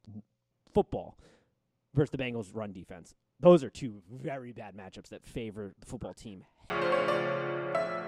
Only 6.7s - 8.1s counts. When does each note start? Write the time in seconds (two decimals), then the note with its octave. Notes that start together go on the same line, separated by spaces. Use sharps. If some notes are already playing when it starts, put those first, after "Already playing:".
Already playing: D2 C#3 F3 C#5 D5
6.82 C5
6.92 C#5
7.08 D5
7.75 E5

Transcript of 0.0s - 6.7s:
Football versus the Bengals run defense. Those are two very bad matchups that favor the football team